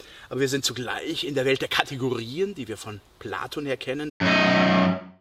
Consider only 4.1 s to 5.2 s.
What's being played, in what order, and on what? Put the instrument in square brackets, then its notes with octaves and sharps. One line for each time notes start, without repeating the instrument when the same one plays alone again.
[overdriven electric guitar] F#2 D#4